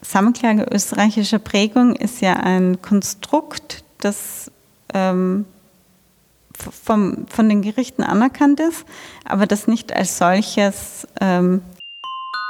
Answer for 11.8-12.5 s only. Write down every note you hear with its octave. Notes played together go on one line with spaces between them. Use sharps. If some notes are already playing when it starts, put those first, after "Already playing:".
Already playing: F7
C6
D#6 F#6